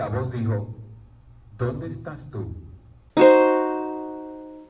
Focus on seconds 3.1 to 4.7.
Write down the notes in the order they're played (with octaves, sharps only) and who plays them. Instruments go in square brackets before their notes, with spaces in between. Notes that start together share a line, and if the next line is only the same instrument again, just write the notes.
[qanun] D#4 F#4 C5